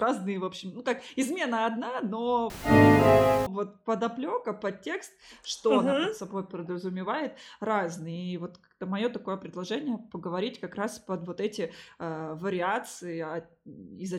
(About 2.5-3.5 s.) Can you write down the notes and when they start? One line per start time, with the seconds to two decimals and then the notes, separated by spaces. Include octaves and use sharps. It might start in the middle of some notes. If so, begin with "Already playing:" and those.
2.66 G#1 B2 A3 D4 D#5 F5
2.99 C4 G#4 E5